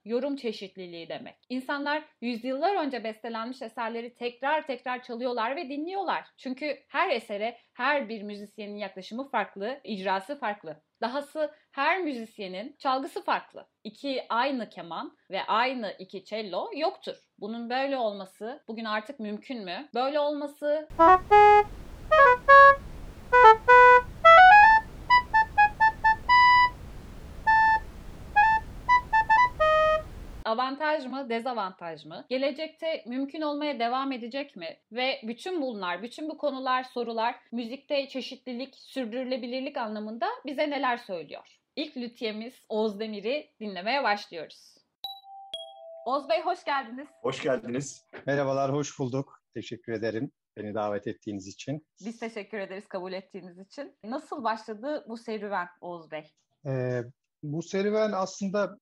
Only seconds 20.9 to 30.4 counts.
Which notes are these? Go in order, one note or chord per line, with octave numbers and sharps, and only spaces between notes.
E4
F#4
G#4
D#5
C#5
B4
C#5
B4
A4
B4
E5
F#5
G#5
A5
B5
A5
G#5
A5
A5
B5
A5
G#5
A5
B5
A5
A5
B5
D#5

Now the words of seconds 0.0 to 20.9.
yorum çeşitliliği demek. İnsanlar yüzyıllar önce bestelenmiş eserleri tekrar tekrar çalıyorlar ve dinliyorlar. Çünkü her esere her bir müzisyenin yaklaşımı farklı, icrası farklı. Dahası her müzisyenin çalgısı farklı. İki aynı keman ve aynı iki cello yoktur. Bunun böyle olması bugün artık mümkün mü? Böyle olması